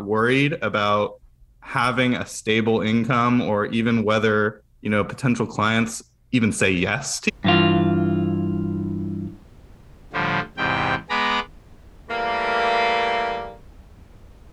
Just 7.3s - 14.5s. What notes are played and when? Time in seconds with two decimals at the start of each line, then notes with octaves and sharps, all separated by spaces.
7.44 G2 E3 F4
10.13 A2 D3 F3 G3
10.57 E2 G#2 C3 G5
11.10 G#3 B3 G#4 A#5 B5 D6
12.09 E3 G3 A3 A#3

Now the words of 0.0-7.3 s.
worried about having a stable income or even whether you know potential clients even say yes to